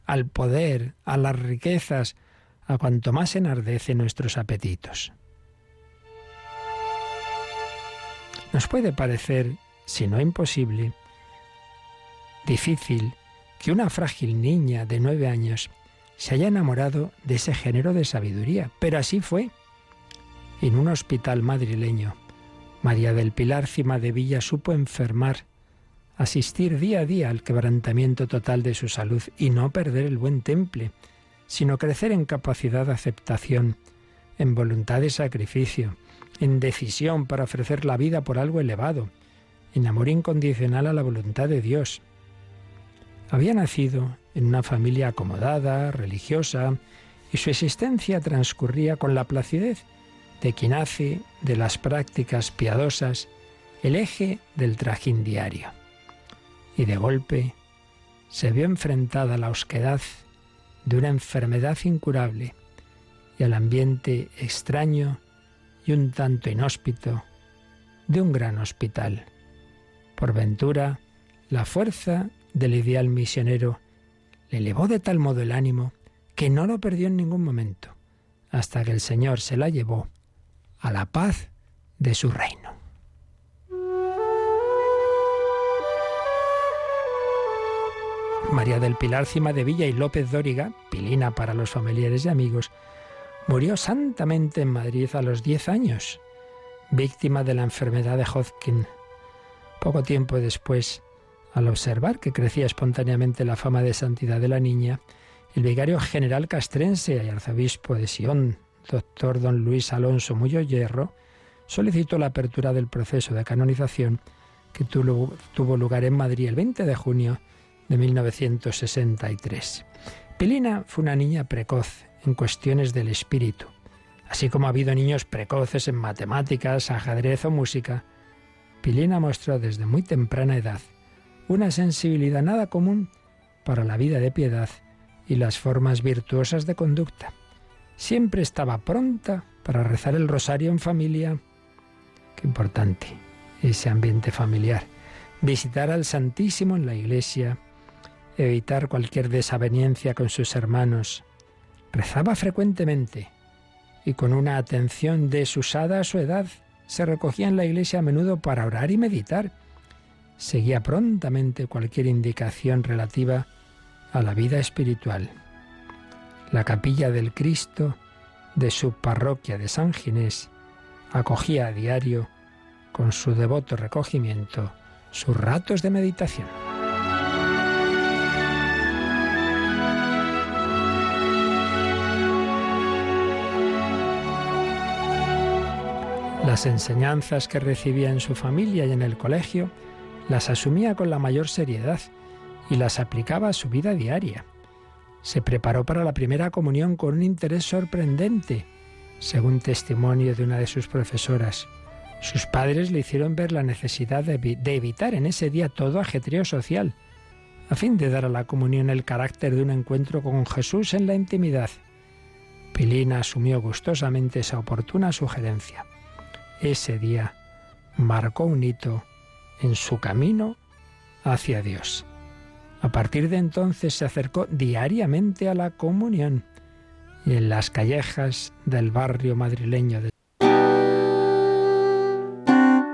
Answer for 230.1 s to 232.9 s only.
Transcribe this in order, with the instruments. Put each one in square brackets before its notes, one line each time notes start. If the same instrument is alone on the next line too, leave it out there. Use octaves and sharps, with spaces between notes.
[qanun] B2 G3 D#4 [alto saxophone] G4
[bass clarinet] C4 [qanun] D4 F#4